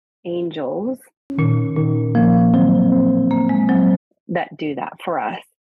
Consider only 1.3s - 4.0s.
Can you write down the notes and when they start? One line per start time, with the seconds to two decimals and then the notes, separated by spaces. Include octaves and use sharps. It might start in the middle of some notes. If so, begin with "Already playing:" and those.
Already playing: C#4
1.38 A#2 D#3
1.76 A#2 D#3
2.15 F3 A#3
2.54 F#3 C4
2.92 C4
3.31 A#3 C4
3.49 G#3
3.69 F#3 C4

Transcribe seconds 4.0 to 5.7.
that do that for us.